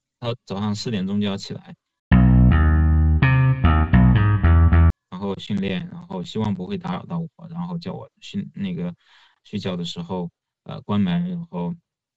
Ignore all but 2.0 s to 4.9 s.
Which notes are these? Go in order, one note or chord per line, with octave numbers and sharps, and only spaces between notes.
B1
D#2
C3
D#2
B1
G#2
E2
E2